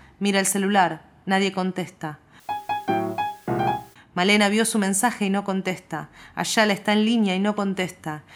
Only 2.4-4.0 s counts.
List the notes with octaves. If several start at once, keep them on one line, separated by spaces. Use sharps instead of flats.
G#5
G#5
A2 F#3 G5
G#5
C2 A#2 F3 G#3
G5
G#5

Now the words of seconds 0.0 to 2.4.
Mira el celular. Nadie contesta.